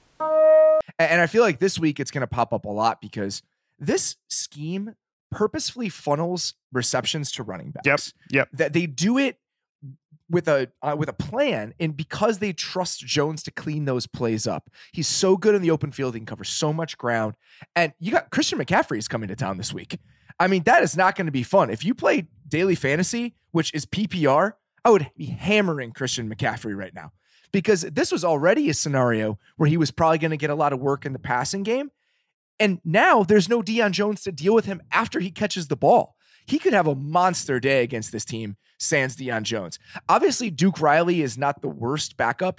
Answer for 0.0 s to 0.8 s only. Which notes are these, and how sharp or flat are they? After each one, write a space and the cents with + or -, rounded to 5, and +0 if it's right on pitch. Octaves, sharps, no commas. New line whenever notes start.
D#4 +10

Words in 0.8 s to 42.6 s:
A- And, I feel like this week it's going to pop up a lot because this scheme purposefully funnels receptions to running backs. Yep. Yep. That they do it with a uh, with a plan, and because they trust Jones to clean those plays up, he's so good in the open field. He can cover so much ground. And you got Christian McCaffrey is coming to town this week. I mean, that is not going to be fun. If you play daily fantasy, which is PPR, I would be hammering Christian McCaffrey right now because this was already a scenario where he was probably going to get a lot of work in the passing game. And now there's no Deion Jones to deal with him after he catches the ball. He could have a monster day against this team, sans Deion Jones. Obviously, Duke Riley is not the worst backup.